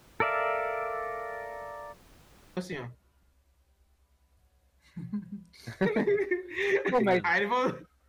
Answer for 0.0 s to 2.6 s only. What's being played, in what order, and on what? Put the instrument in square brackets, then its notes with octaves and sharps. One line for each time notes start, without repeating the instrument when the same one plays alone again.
[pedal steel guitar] A4 A#4 D5 E5 F5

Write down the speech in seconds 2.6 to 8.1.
assim, ó. Pô, mas Aí ele voltou,